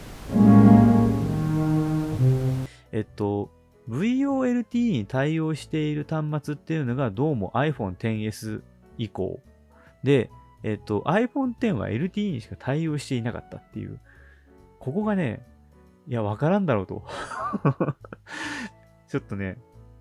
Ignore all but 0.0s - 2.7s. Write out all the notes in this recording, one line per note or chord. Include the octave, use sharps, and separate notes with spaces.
B1 A2 G3 G#3 A#3 C#4
D#3
C3